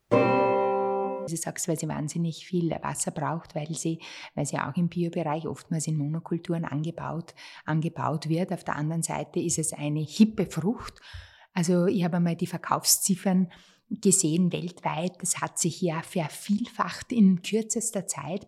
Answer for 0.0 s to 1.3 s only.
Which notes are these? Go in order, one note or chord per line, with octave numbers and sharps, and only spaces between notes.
G3 C4 C5